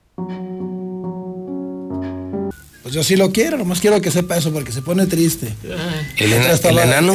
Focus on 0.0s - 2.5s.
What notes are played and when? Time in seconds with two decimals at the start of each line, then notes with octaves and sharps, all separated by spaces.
0.18 F#3
0.60 F#3
1.04 F#3
1.47 C#4
1.90 F#2
2.33 G3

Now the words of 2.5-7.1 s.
Pues yo sí lo quiero, nomás quiero que sepa eso porque se pone triste. ¿El, ena- el enano?